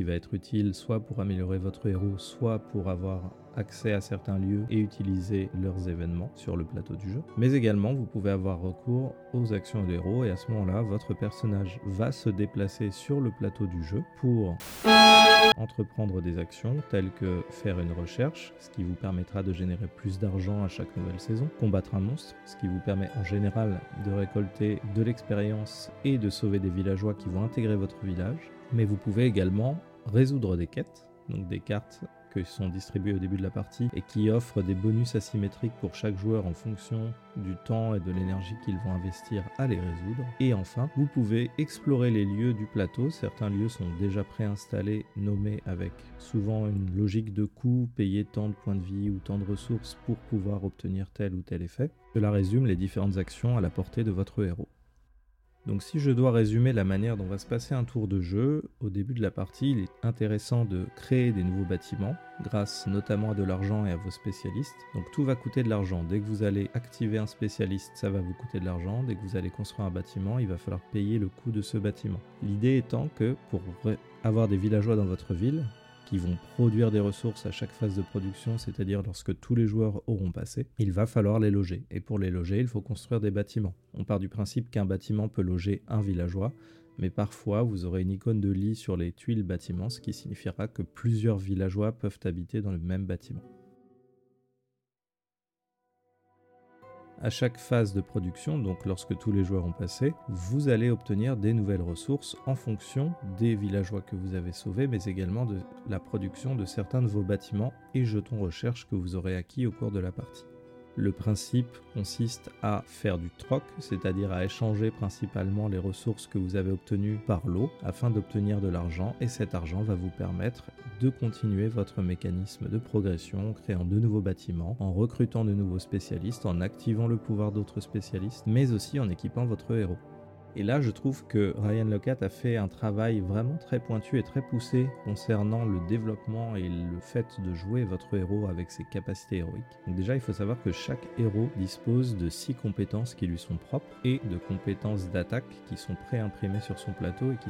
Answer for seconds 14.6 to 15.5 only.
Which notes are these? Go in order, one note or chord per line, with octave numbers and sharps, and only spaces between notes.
A3 G#5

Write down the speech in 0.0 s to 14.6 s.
va être utile soit pour améliorer votre héros, soit pour avoir accès à certains lieux et utiliser leurs événements sur le plateau du jeu. Mais également, vous pouvez avoir recours aux actions de héros et à ce moment-là, votre personnage va se déplacer sur le plateau du jeu pour